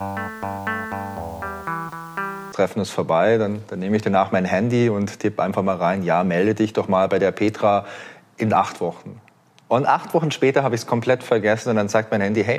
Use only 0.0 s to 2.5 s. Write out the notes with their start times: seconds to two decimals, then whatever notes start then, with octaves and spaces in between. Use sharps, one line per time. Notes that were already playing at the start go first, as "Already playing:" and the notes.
Already playing: G2
0.17 A3
0.43 G2
0.67 A3
0.92 G2
1.17 E2
1.42 G3
1.67 E3
1.92 E3
2.17 G3